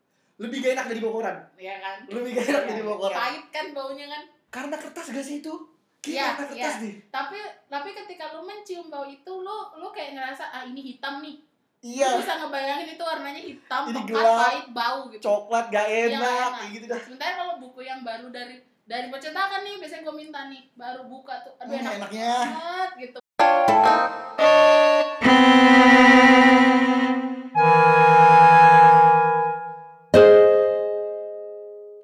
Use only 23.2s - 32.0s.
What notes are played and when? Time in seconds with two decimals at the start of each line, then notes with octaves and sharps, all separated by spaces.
23.39 D4 F4 C#5 G5
23.68 E4 A4
23.84 A#3 C4 D#4
24.39 D4 C#5 D#5
25.22 B3 C4
27.56 D#3 E3 A#4 G#5
30.14 G#4 C5 D#5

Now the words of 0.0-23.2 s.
lebih gak enak dari koran. Iya kan? Lebih gak enak dari bau koran. Pahit kan baunya kan? Karena kertas gak sih itu? Iya, iya. tapi tapi ketika lu mencium bau itu lu lu kayak ngerasa ah ini hitam nih. Iya. Lu bisa ngebayangin itu warnanya hitam Ini pekat gelap. pahit bau gitu. coklat gak Iya, enak enak. kayak gitu dah. Sementara kalau buku yang baru dari dari percetakan nih biasanya gue minta nih baru buka tuh aduh Hmm, enak enaknya. banget gitu.